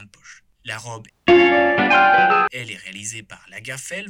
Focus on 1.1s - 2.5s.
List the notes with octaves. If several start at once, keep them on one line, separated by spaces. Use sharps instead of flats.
C#4 F4 A4 C#5
D5
G3 B3 D4
G5 G#5 C6 F6
F#3 B4
G#4 G#5 A5 E6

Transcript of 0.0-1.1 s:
de poche. La robe,